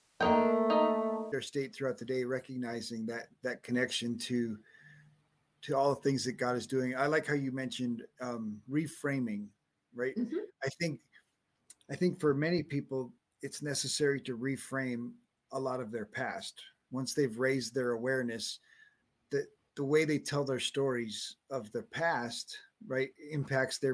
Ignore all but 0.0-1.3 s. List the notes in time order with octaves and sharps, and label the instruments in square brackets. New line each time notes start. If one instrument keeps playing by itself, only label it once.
[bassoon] A3 [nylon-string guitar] A#3 A#4 [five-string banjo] D4 D#4 G5
[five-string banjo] D#4